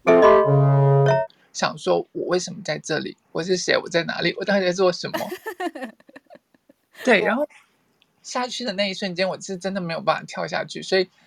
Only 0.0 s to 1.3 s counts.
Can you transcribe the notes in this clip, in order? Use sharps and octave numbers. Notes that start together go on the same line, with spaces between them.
F3 C4 F4 G#4 A4 E5
A3 G4 D#5 B5 C6
C#3
C#5 E5 A#5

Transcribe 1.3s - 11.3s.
想说，我为什么在这里？我是谁？我在哪里？我到底在做什么？对，然后下去的那一瞬间，我是真的没有办法跳下去，所以